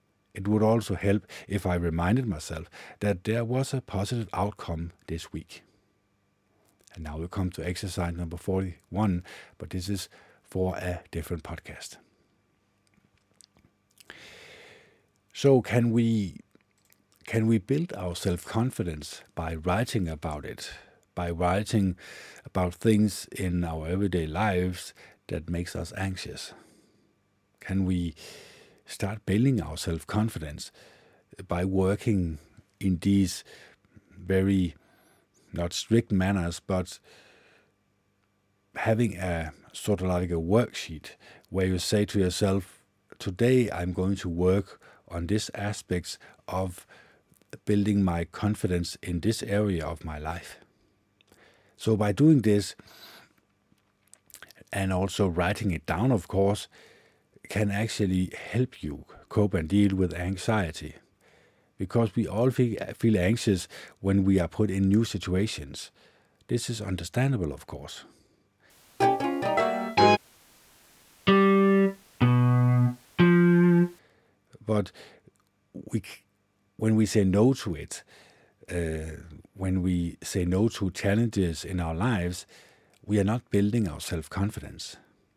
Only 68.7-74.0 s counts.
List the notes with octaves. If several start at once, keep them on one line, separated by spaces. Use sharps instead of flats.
C#4 E4 G4
C#4 F4
G3 D#4
G3 A#3 F#4 E5
G#2 E3 F#3 G#3 G#5
G3
B2
F3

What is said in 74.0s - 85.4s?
But we, when we say no to it, uh, when we say no to challenges in our lives, we are not building our self confidence.